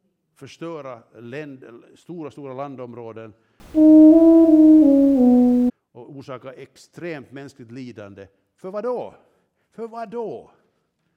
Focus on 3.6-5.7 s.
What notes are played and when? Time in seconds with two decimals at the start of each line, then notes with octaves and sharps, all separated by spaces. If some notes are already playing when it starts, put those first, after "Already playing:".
3.75 D#4
4.12 E4
4.47 D#4
4.82 C#4
5.18 B3